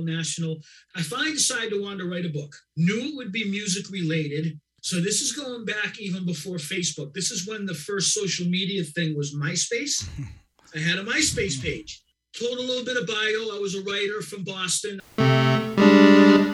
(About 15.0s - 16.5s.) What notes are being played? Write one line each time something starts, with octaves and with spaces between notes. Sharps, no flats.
C3 A3
G3 G#3 D4